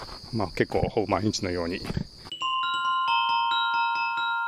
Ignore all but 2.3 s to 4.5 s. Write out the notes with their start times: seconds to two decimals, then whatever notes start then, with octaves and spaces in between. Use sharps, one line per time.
2.32 F#7
2.41 C6 F7
2.63 F6
2.74 F#7
2.85 C6
3.08 A#5 G7
3.29 A#5
3.51 F6
3.74 A#5
3.95 A#5
4.17 F6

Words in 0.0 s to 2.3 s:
まあ、結構ほぼ毎日のように